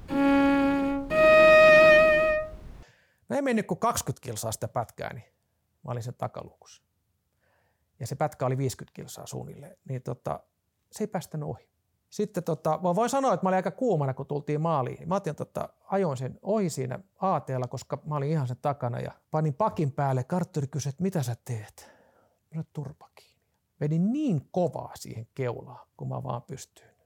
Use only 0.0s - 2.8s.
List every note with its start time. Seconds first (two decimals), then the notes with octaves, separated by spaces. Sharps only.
0.12 C#4
1.14 D#5